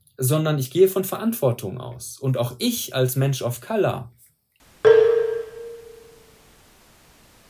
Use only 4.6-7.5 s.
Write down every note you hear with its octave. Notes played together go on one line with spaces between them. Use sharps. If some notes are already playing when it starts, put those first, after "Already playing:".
A4 A#4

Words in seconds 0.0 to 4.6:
sondern ich gehe von Verantwortung aus. Und auch ich als Mensch of Color